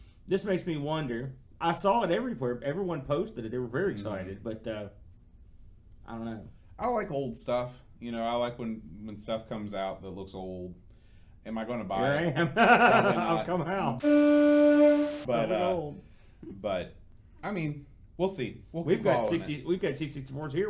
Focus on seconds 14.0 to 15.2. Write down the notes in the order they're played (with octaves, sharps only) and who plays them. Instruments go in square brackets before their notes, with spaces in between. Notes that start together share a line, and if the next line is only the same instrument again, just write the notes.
[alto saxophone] D4